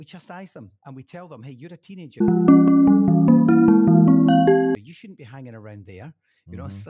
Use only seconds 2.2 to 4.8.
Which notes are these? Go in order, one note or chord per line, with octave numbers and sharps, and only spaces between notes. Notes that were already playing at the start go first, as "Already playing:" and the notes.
Already playing: G#3 F4
F3
C#4
C#4
G3
E3
A#3
E4
G#3
E3
C4
F5
G4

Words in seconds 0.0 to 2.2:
we chastise them and we tell them, "Hey, you're a teenager.